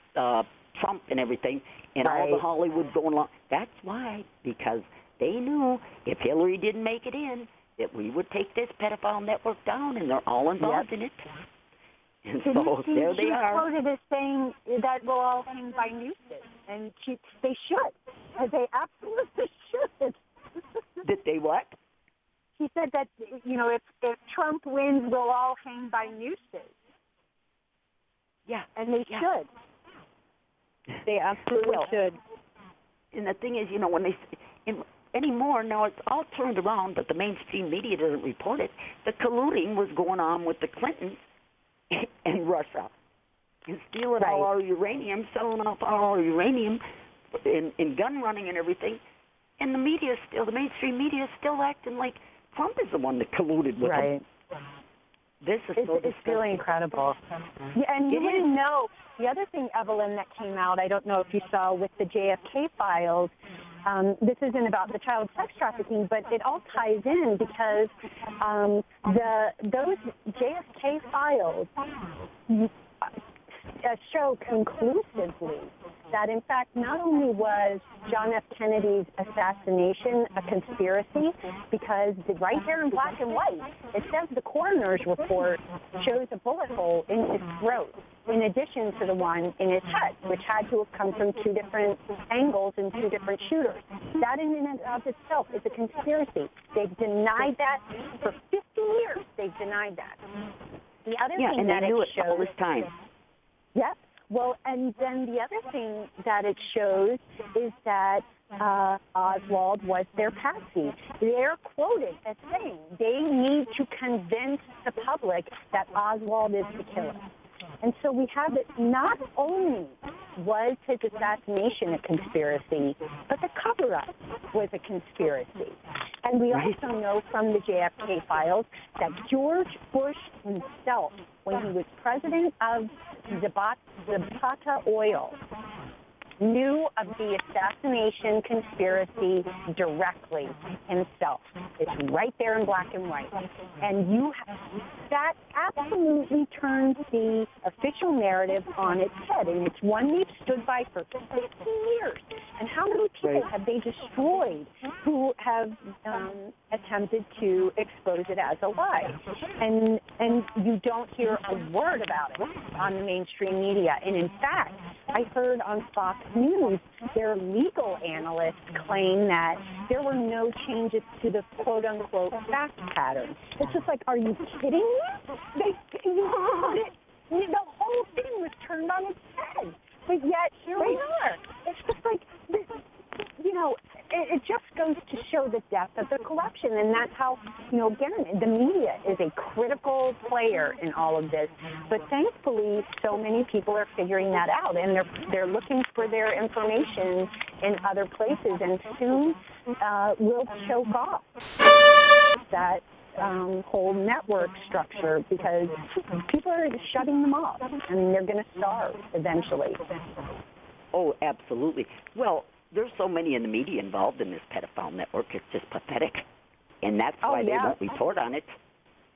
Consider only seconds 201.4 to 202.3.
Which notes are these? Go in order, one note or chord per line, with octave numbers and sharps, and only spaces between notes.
D5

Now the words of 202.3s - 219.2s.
that um, whole network structure because people are shutting them off. I mean, they're going to starve eventually. Oh, absolutely. Well, there's so many in the media involved in this pedophile network. It's just pathetic, and that's Oh, why they yeah. won't report on it.